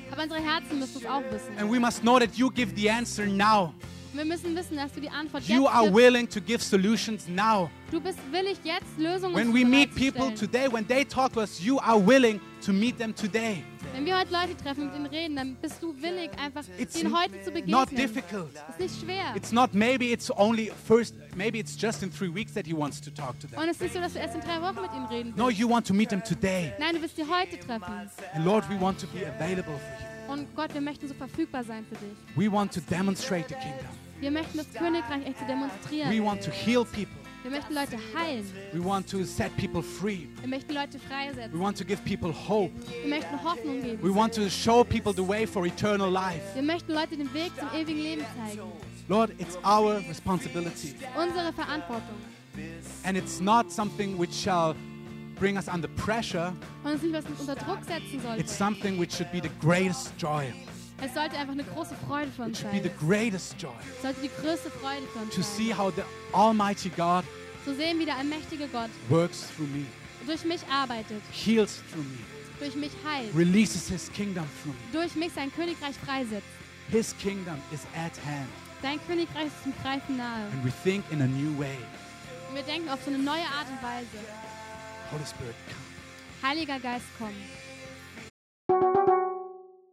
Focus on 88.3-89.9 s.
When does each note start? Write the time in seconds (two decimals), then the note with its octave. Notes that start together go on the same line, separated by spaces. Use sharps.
88.69 F#4
88.82 F#4
88.95 G4
89.07 F#4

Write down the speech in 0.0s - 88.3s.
aber unsere Herzen müssen es auch wissen. And we must know that you give the answer now. Wir müssen wissen, dass du die Antwort You jetzt are gibst. willing to give solutions now. Du bist willig, jetzt Lösungen When we meet people bereitzustellen. today, when they talk to us, you are willing to meet them today. Wenn wir heute Leute treffen und mit ihnen reden, dann bist du willig, einfach It's ihnen heute zu begegnen. not difficult. ist nicht schwer. It's not maybe it's only first, maybe it's just in three weeks that he wants to talk to them. Und es ist nicht so, dass du erst in drei Wochen mit ihnen reden willst. No, you want to meet them today. Nein, du willst sie heute treffen. And Lord, we want to be available for you. Und Gott, wir möchten so verfügbar sein für dich. We want to demonstrate the kingdom. Wir möchten das Königreich echt zu We demonstrieren. want to heal people. Wir möchten Leute heilen. We want to set people free. Wir möchten Leute We freisetzen. want to give people hope. Wir möchten Hoffnung We geben. want to show people the way for eternal life. Wir möchten Leute den Weg zum ewigen Leben zeigen. Lord, it's our responsibility. Unsere Verantwortung. And it's not something which shall bring us under pressure. Und es ist nicht, was uns unter Druck setzen sollte. It's something which should be the greatest joy. Es sollte einfach eine große Freude für It be sein. the greatest joy Es sollte die größte Freude uns to sein. see how the Almighty God Zu sehen, wie der allmächtige Gott works through me, durch mich arbeitet, heals through me, durch mich heilt, releases His kingdom through me. durch mich sein Königreich freisetzt. His kingdom is at hand. Sein Königreich ist zum Greifen nahe. And we think in a new way. Und wir denken auf so eine neue Art und Weise. Holy Spirit, come. Heiliger Geist, komm.